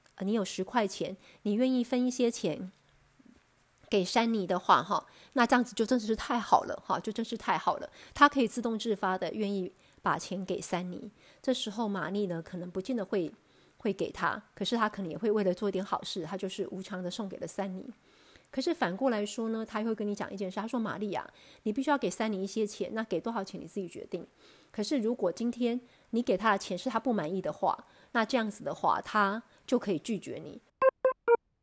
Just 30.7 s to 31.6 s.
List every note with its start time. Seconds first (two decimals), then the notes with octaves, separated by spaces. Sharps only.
30.82 C5
31.05 C5
31.28 A#4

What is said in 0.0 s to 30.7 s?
你有十块钱，你愿意分一些钱给珊妮的话，哈，那这样子就真的是太好了，哈，就真是太好了。他可以自动自发的愿意把钱给三尼。这时候玛丽呢，可能不见得会。”会给他，可是他可能也会为了做一点好事，他就是无偿的送给了三尼。可是反过来说呢，他会跟你讲一件事，他说：“玛丽啊，你必须要给三尼一些钱，那给多少钱你自己决定。可是如果今天你给他的钱是他不满意的话，那这样子的话，他就可以拒绝你。